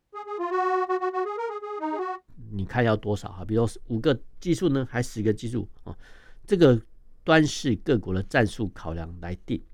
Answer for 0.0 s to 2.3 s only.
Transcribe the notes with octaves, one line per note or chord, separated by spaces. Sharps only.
G#4
G#4
F4
F#4
F#4
F#4
F#4
G#4
A#4
G#4
G#4
D#4
G#4
F#4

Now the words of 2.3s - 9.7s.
你看要多少哈？比如说五个基数呢，还是十个基数啊？这个端视各国的战术考量来定